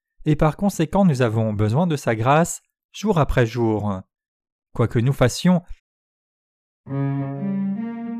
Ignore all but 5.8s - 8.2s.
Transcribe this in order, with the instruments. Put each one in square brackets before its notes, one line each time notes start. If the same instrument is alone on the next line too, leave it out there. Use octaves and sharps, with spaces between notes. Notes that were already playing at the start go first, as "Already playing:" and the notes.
[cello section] C#3
G3
A#3